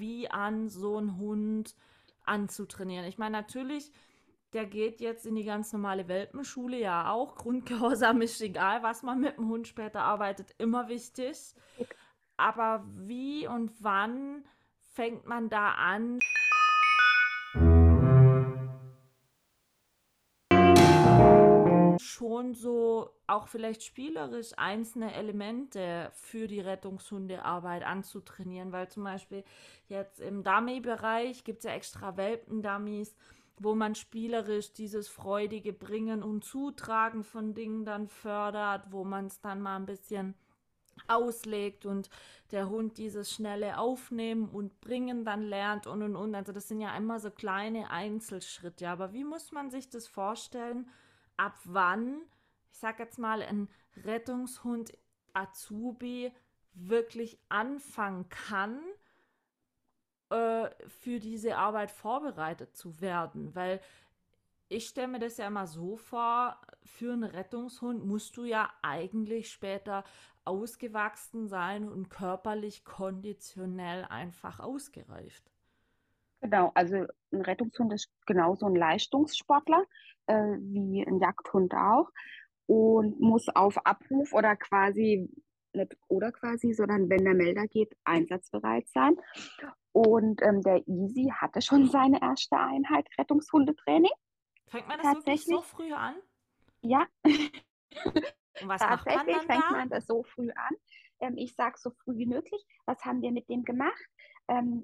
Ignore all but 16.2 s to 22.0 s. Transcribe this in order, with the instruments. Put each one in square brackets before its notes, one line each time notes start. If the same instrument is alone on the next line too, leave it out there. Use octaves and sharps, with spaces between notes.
[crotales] D#7
A6
D#6
D#6
C#7
F#6
[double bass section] E2
C3
[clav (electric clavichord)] F#2 [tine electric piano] F4
[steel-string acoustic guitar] D#2 D#3
[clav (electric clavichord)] B1 A#3
G#3 A#3
F3